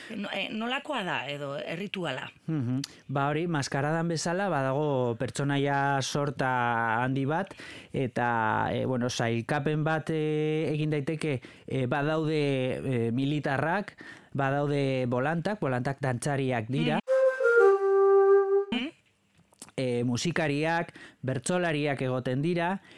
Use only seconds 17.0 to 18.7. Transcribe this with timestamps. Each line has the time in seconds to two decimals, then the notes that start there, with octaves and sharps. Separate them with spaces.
17.09 C5
17.25 C5
17.42 A#4
17.59 G4
17.75 G4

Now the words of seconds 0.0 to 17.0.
Nola nolakoa da edo errituala? Mm Ba hori, maskaradan bezala badago pertsonaia sorta handi bat eta e, bueno, sailkapen bat e, egin daiteke e, badaude e, militarrak, badaude bolantak, bolantak dantzariak dira.